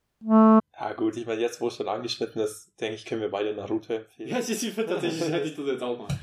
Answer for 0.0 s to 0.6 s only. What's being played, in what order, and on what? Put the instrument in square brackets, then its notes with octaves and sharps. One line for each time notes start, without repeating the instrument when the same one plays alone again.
[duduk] A3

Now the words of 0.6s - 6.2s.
Ja gut, ich meine, jetzt wo es schon angeschnitten ist, denke ich, können wir beide Naruto empfehlen. Ja, ich, ich finde tatsächlich, hätte ich das jetzt auch mal.